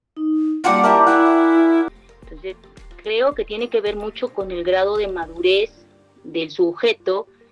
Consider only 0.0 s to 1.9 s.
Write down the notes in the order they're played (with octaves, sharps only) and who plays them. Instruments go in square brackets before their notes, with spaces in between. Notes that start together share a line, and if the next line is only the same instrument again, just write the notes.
[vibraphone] D#4
[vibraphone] G3 A#3 A5 [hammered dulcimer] F4 G4 D5 [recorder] F#5
[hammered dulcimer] E4 G4 A#4 [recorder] E5 [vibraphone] A5 A#5
[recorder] E4 [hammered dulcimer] F#5 [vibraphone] G#5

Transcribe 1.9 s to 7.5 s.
Entonces, creo que tiene que ver mucho con el grado de madurez del sujeto